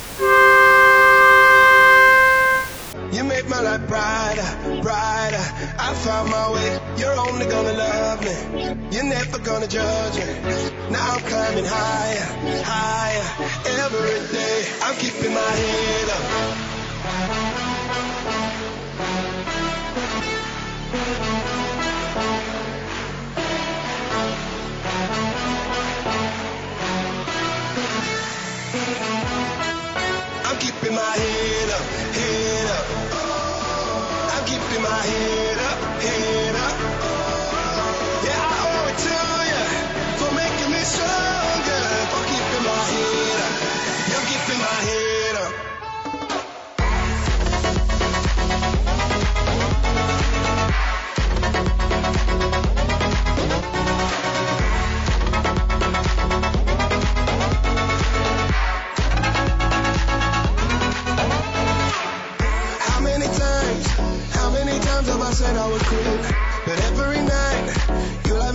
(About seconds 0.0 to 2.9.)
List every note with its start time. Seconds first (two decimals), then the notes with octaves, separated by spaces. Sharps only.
0.20 G4 C5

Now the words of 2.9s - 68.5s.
You made my life brighter, brighter. I found my way. You're only gonna love me. You're never gonna judge me. Now I'm climbing higher, higher. Every day I'm keeping my head up. I'm keeping my head up, head up. I'm keeping my head up, head up. Yeah, I owe it to you for making me stronger, for keeping my head up. Said I would quit. But every night, you light